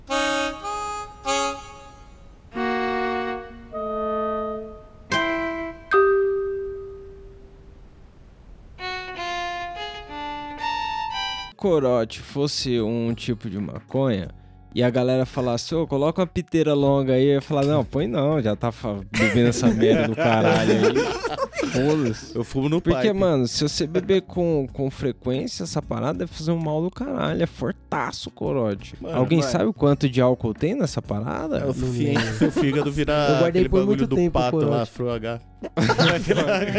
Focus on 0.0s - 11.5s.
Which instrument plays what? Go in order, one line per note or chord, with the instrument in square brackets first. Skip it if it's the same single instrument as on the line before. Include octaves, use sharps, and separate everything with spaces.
[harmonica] C#4 D#4
G#4
C#4 G#4
[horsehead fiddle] A#3 F#4
[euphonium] A3 [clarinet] D#5
[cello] E4 [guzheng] C5 G5
[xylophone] G4 D#6 G6
[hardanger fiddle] F#4
F4
G#4
D4
A5 A#5
G5 B5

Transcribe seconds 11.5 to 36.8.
corote fosse um tipo de maconha e a galera falasse, ô, coloca uma piteira longa aí, eu ia falar, não, põe não, já tá bebendo essa merda do caralho aí. Foda-se. Eu fumo no Porque, pipe. mano, se você beber com, com frequência, essa parada deve fazer um mal do caralho. É fortaço o corote. Mano, Alguém mano. sabe o quanto de álcool tem nessa parada? É o suficiente pro seu fígado Eu virar guardei aquele por bagulho muito do tempo pato lá. Fro H.